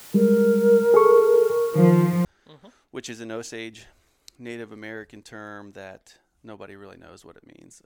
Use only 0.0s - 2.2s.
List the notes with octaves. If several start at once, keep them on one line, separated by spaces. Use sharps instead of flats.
G3 G#3 A#4
G#4 A4 C#6
D#3 F3